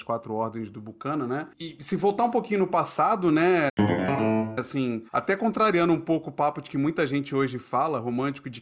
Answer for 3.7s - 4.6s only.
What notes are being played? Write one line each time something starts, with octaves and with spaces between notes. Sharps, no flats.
G#2
F2
F#2
C#3
A2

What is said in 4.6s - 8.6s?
Assim, até contrariando um pouco o papo de que muita gente hoje fala, romântico, de